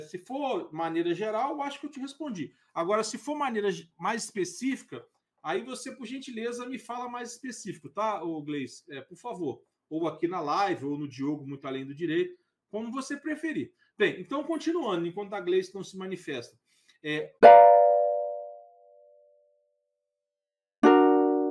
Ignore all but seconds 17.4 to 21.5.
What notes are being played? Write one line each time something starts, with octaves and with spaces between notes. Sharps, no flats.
B4 D5 F5 A#5
D4 F#4 A#4